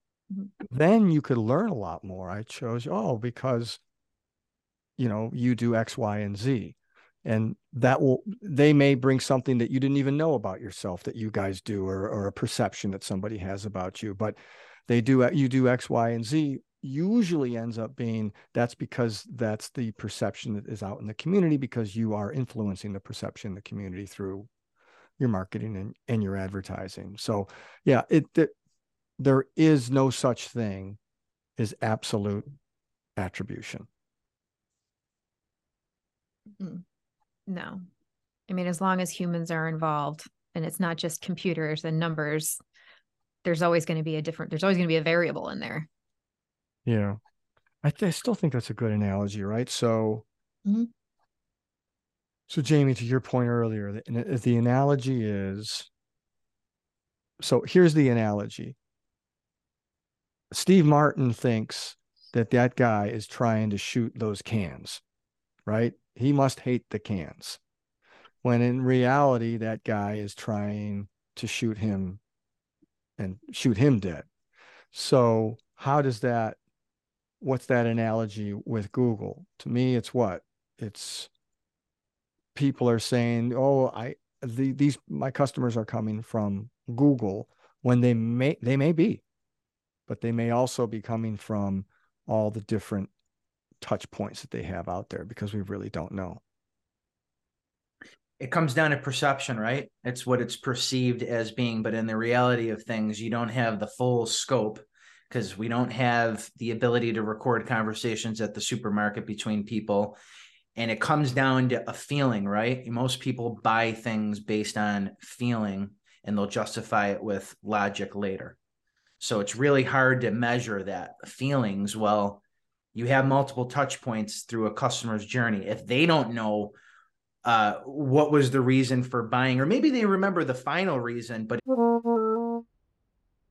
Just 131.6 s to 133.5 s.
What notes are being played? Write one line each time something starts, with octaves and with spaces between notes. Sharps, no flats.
C4
A#3
A#3
A3
A#3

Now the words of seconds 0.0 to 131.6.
Mm-hmm. Then you could learn a lot more. I chose, oh, because you know you do x y and z. And that will they may bring something that you didn't even know about yourself that you guys do or, or a perception that somebody has about you. But they do uh, you do x y and z usually ends up being that's because that's the perception that is out in the community because you are influencing the perception in the community through your marketing and, and your advertising. So yeah it, it there is no such thing as absolute attribution. No. I mean, as long as humans are involved and it's not just computers and numbers, there's always going to be a different, there's always going to be a variable in there. Yeah. I, th- I still think that's a good analogy, right? So, mm-hmm. so Jamie, to your point earlier, the, the analogy is so here's the analogy Steve Martin thinks that that guy is trying to shoot those cans, right? He must hate the cans. When in reality, that guy is trying to shoot him and shoot him dead. So, how does that, what's that analogy with Google? To me, it's what? It's people are saying, oh, I, the, these, my customers are coming from Google when they may, they may be, but they may also be coming from all the different touch points that they have out there because we really don't know it comes down to perception right it's what it's perceived as being but in the reality of things you don't have the full scope because we don't have the ability to record conversations at the supermarket between people and it comes down to a feeling, right? Most people buy things based on feeling and they'll justify it with logic later. So it's really hard to measure that feelings. Well, you have multiple touch points through a customer's journey. If they don't know uh, what was the reason for buying, or maybe they remember the final reason, but